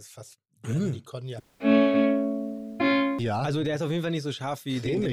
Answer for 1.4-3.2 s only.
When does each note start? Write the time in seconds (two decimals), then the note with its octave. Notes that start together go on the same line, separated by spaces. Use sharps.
1.62 A3 C#4
2.80 C#4 F4